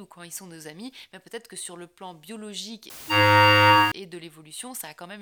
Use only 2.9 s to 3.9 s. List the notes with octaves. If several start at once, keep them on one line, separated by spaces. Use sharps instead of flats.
G#2 A#5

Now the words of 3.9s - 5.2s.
et de l'évolution, ça a quand même